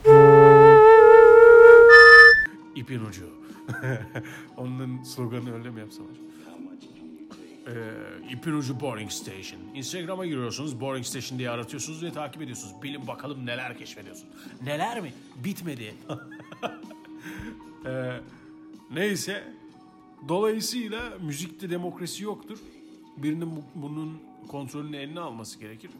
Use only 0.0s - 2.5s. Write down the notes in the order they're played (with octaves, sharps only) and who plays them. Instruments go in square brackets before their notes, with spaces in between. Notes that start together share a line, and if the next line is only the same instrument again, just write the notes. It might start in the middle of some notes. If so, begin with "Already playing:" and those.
[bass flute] C#3 [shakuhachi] A4
[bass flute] A#4
[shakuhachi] D#6 [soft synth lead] A6